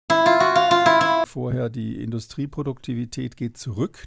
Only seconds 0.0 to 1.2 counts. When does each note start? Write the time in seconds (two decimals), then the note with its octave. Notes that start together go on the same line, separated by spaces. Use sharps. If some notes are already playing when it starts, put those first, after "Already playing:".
0.10 E4
0.26 F4
0.40 F#4
0.55 F4
0.71 F4
0.86 E4
1.01 E4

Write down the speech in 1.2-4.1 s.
vorher. Die Industrieproduktivität geht zurück.